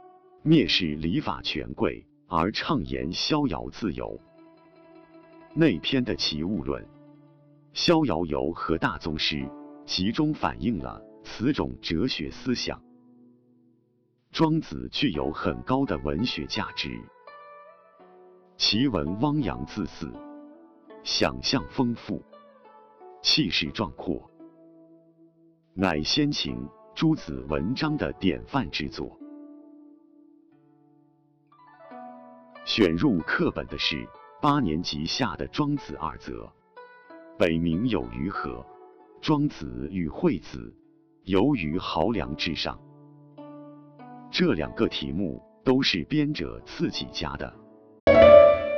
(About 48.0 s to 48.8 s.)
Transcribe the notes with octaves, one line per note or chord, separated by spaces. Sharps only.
C#5
E5
D5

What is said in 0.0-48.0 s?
蔑视礼法权贵，而倡言逍遥自由。内篇的齐物论、逍遥游和大宗师，集中反映了此种哲学思想。庄子具有很高的文学价值，其文汪洋恣肆。想象丰富，气势壮阔，乃先秦诸子文章的典范之作。选入课本的是八年级下的《庄子》二则，北冥有鱼河，庄子与惠子游于濠梁之上。这两个题目都是编者自己加的，